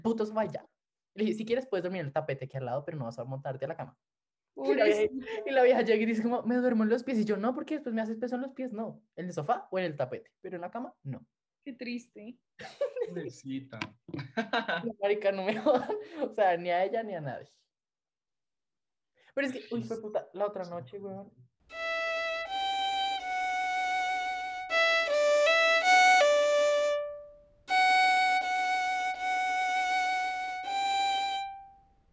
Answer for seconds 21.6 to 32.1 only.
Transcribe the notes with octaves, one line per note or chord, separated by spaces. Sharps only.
E5
G5
F#5
E5
D5
E5
F#5
D5
F#5
F#5
F#5
G5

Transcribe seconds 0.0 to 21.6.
puto sofá ya. Le dije, si quieres puedes dormir en el tapete que al lado, pero no vas a montarte a la cama. Y la, vieja, y la vieja llega y dice como, me duermo en los pies. Y yo, no, porque después me haces peso en los pies. No, en el sofá o en el tapete, pero en la cama, no. Qué triste. Pobrecita. Marica, no me jodan. O sea, ni a ella ni a nadie. Pero es que, uy, fue puta, la otra noche, weón.